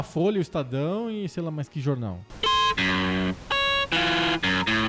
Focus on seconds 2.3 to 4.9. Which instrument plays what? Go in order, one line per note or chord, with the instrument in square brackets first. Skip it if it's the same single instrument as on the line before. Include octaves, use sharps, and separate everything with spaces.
[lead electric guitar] A4 C6
F#2
C#5
E3 F4
F#2
A2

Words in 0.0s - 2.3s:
a Folha, o Estadão e sei lá mais que jornal.